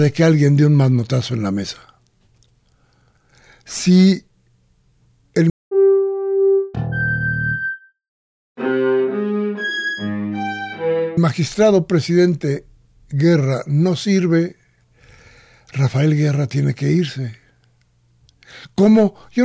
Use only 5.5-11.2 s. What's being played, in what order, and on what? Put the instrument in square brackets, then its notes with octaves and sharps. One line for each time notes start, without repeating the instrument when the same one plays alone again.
[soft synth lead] G4
[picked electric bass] D#1
[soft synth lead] G6
[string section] C3
G#3
G#6
G#2
G5
E3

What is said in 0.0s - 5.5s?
de que alguien dé un manotazo en la mesa. Si el